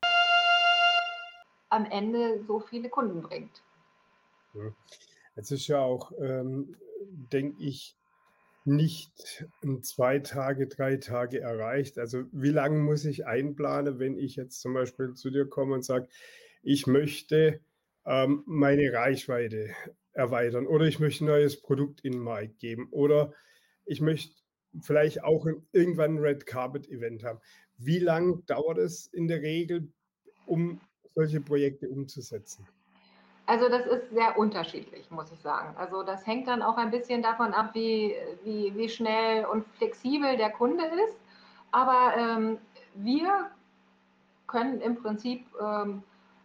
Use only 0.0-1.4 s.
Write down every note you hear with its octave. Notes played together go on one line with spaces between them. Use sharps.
F5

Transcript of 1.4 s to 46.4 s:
am Ende so viele Kunden bringt. Es ist ja auch, ähm, denke ich, nicht zwei Tage, drei Tage erreicht. Also wie lange muss ich einplanen, wenn ich jetzt zum Beispiel zu dir komme und sage, ich möchte ähm, meine Reichweite erweitern oder ich möchte ein neues Produkt in den Markt geben oder ich möchte vielleicht auch irgendwann ein Red Carpet Event haben. Wie lange dauert es in der Regel, um solche Projekte umzusetzen? Also das ist sehr unterschiedlich, muss ich sagen. Also das hängt dann auch ein bisschen davon ab, wie, wie, wie schnell und flexibel der Kunde ist. Aber ähm, wir können im Prinzip ähm,